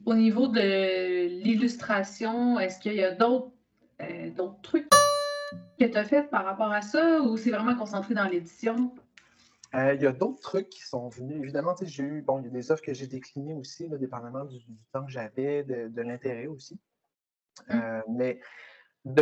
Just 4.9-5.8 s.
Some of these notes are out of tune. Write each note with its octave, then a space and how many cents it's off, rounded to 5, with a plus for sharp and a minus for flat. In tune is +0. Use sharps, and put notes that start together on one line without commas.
D5 -25